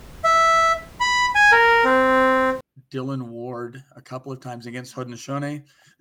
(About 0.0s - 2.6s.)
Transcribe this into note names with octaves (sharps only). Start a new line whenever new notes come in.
E5
B5
G#5
A#4
C4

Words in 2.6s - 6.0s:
Dillon Ward a couple of times against Haudenosaunee